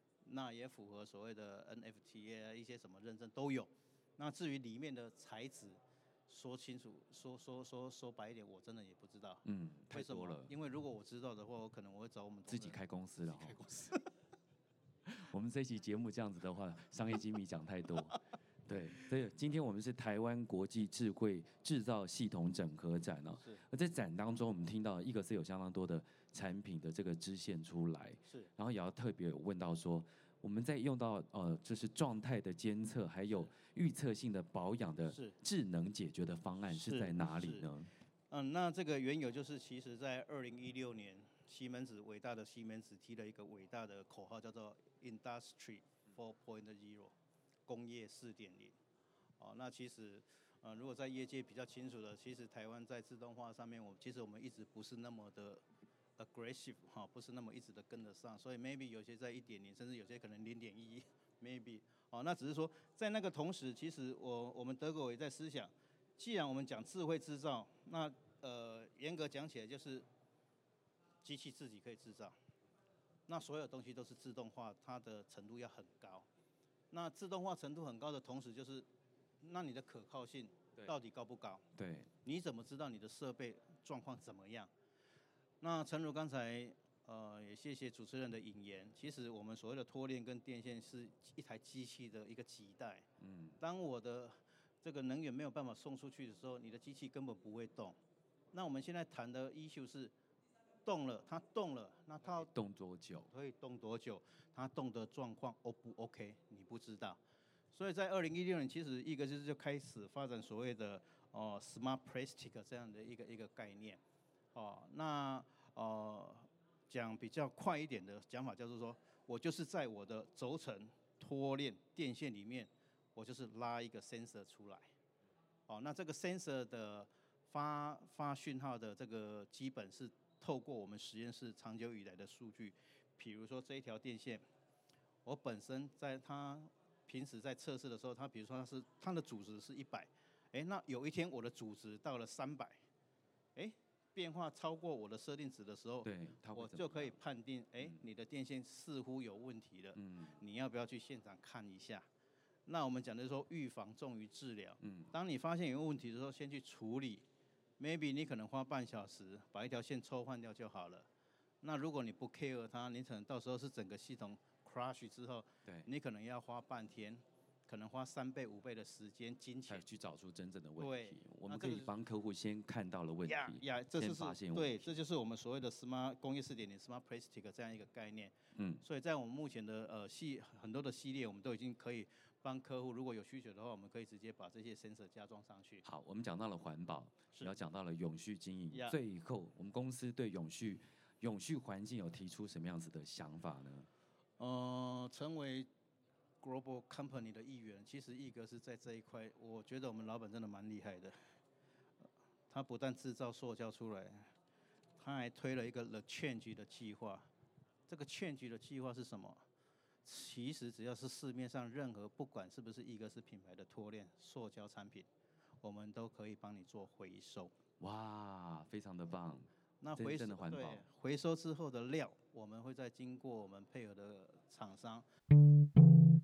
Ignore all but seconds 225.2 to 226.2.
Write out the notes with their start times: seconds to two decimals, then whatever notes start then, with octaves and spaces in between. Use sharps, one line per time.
225.31 D3
225.76 C#3 E3